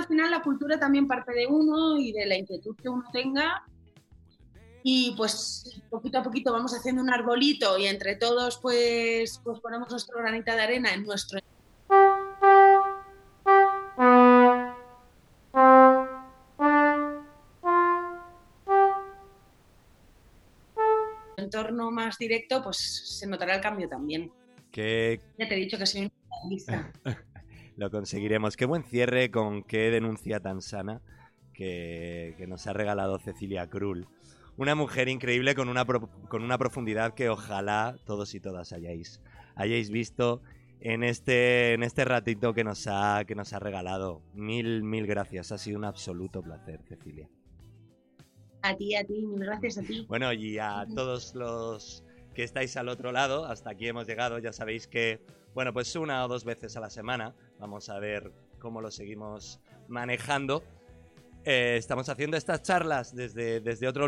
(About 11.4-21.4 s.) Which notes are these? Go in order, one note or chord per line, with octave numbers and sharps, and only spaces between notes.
G4
G4
G4
B3
C4
D4
F4
G4
A4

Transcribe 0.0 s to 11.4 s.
al final, la cultura también parte de uno y de la inquietud que uno tenga. Y pues poquito a poquito vamos haciendo un arbolito y entre todos pues, pues ponemos nuestro granita de arena en nuestro